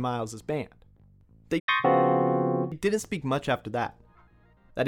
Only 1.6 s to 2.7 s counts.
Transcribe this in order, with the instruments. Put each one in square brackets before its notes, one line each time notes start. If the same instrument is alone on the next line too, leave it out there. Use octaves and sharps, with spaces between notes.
[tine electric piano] C6 C#6 D#6 G6 A6 A#6
C#3 F3 B3 C4 F4 F#4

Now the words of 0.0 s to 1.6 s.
Miles's band. They